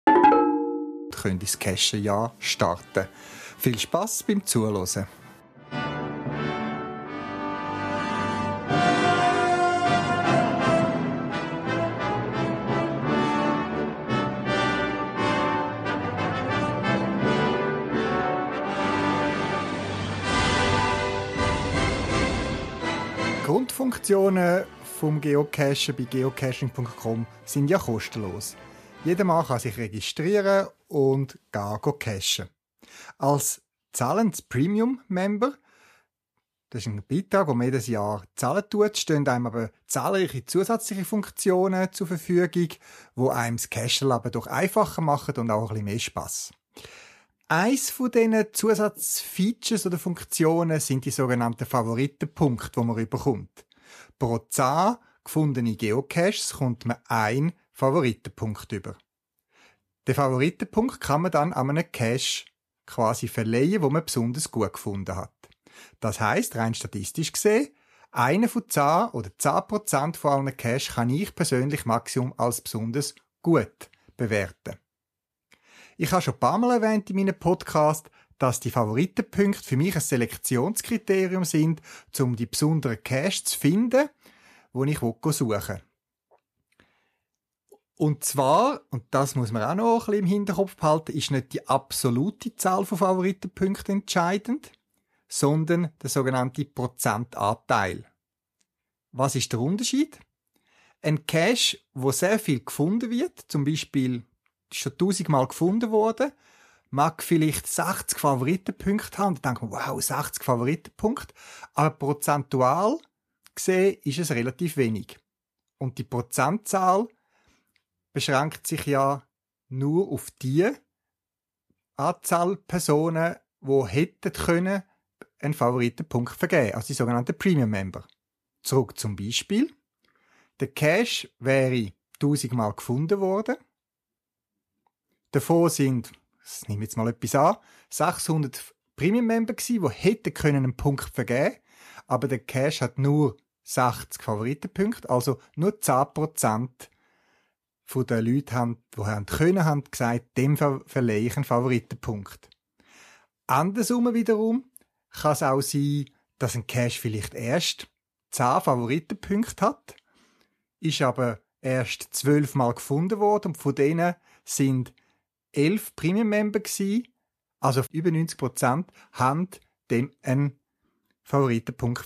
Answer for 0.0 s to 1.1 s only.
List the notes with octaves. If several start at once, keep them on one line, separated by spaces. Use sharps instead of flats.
D#4
F4
D4
A#4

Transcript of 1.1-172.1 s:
könnt ins Cache-Jahr starten. Viel Spaß beim Zuhören! Grundfunktionen vom Geocachen bei geocaching.com sind ja kostenlos. Jeder Mann kann sich registrieren und gar cachen. Als zahlendes Premium-Member, das ist ein Beitrag, wo man jedes Jahr zahlen tut, stehen einem aber zahlreiche zusätzliche Funktionen zur Verfügung, wo einem das Cachen-Leben doch einfacher machen und auch ein bisschen mehr Spass. Eins von diesen Zusatzfeatures oder Funktionen sind die sogenannten Favoritenpunkte, die man überkommt. Pro 10 gefundene Geocaches kommt man ein Favoritenpunkt über. Den Favoritenpunkt kann man dann an einem Cache quasi verleihen, wo man besonders gut gefunden hat. Das heißt, rein statistisch gesehen, eine von 10 oder 10% von allen Caches kann ich persönlich Maximum als besonders gut bewerten. Ich habe schon ein paar Mal erwähnt in meinem Podcast, dass die Favoritenpunkte für mich ein Selektionskriterium sind, um die besonderen Caches zu finden, wo ich suchen will. Und zwar, und das muss man auch noch ein bisschen im Hinterkopf behalten, ist nicht die absolute Zahl von Favoritenpunkten entscheidend, sondern der sogenannte Prozentanteil. Was ist der Unterschied? Ein Cache, wo sehr viel gefunden wird, zum Beispiel schon tausendmal gefunden worden, mag vielleicht 60 Favoritenpunkte haben. Da denkt man, wow, 60 Favoritenpunkte. Aber prozentual gesehen ist es relativ wenig. Und die Prozentzahl beschränkt sich ja nur auf die Anzahl Personen, die hätten können einen Favoritenpunkt vergeben, also die sogenannten Premium Member. Zurück zum Beispiel. Der Cache wäre tausendmal gefunden worden Davon sind, ich nehme jetzt mal etwas an, 600 Premium-Member gewesen, die hätten können einen Punkt vergeben, aber der Cash hat nur 60 Favoritenpunkte, also nur 10% von den Leuten haben, die haben können, haben gesagt, dem verleihe ich einen Favoritenpunkt. Andersrum wiederum kann es auch sein, dass ein Cash vielleicht erst 10 Favoritenpunkte hat, ist aber erst 12 Mal gefunden worden und von denen sind elf Premium-Member gewesen, also über 90 Prozent, haben dem einen Favoritenpunkt